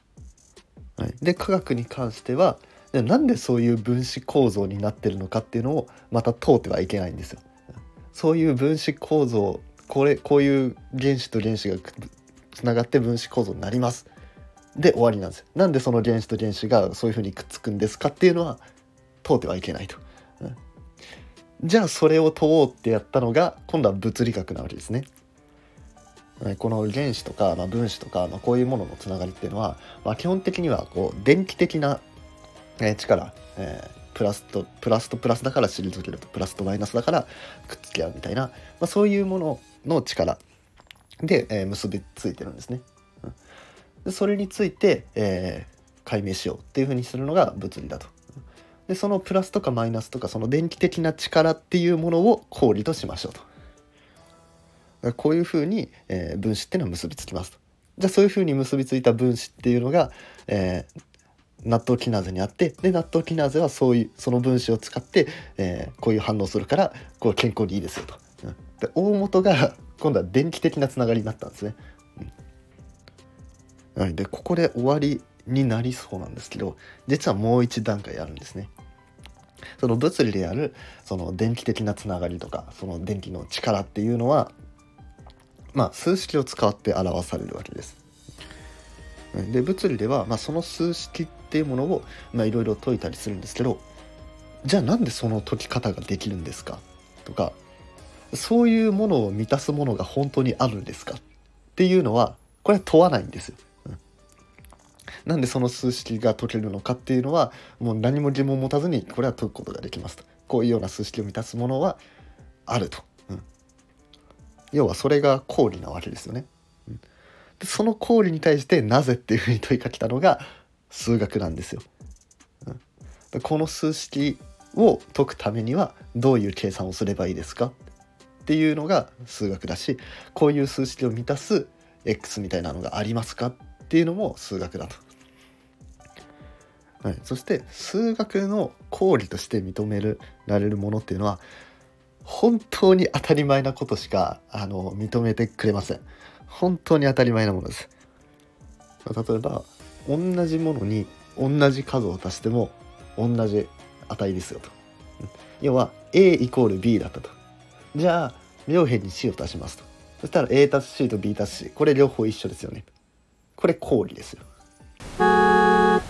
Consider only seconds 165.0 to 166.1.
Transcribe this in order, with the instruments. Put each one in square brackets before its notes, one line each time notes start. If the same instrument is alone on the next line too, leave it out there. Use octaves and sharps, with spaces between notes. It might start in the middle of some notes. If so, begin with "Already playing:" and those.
[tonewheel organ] F#3 A3 [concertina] F#4 G#4